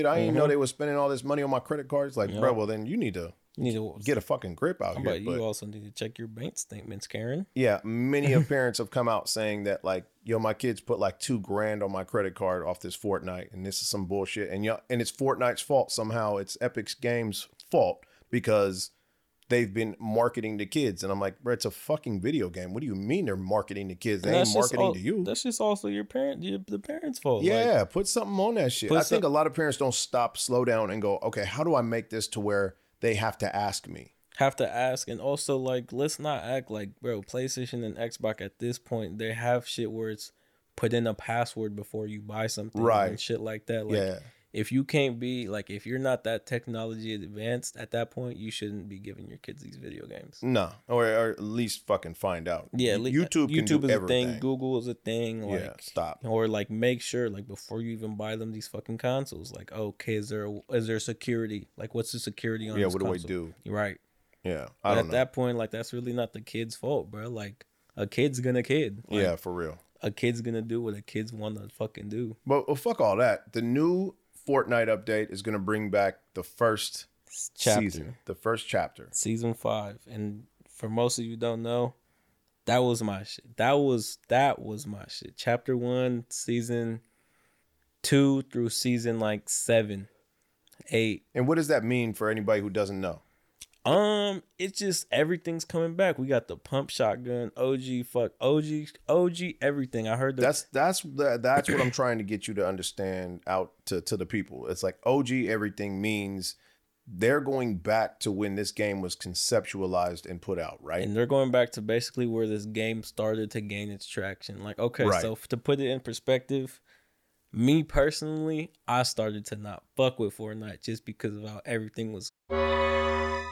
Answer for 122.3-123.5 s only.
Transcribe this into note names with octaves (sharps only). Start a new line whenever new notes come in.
D#2 C#5 B5 D#6 A6